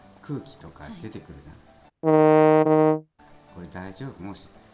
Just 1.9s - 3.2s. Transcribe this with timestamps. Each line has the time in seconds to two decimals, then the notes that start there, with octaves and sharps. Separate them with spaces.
2.05 D#3
2.66 D#3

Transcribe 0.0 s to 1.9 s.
空気とか出てくるじゃん、